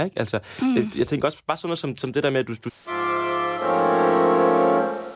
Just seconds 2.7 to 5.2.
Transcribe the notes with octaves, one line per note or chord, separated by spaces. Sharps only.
G#2 F3 F4 E5 C6 D6
G#2 F3 A3 A#3 C4 C#4